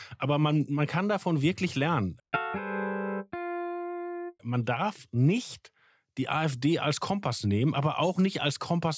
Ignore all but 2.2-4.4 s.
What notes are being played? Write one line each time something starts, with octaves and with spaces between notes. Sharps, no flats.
F#4 A4 F5
G3 G#4 A4 B4 C5
F4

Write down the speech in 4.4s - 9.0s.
Man darf nicht die AfD als Kompass nehmen, aber auch nicht als Kompass,